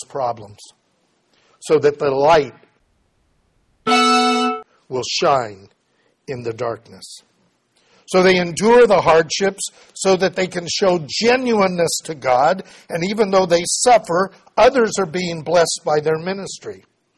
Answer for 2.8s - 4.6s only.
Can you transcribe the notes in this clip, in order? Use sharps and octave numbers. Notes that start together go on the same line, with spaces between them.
B3 A4 F#5 E6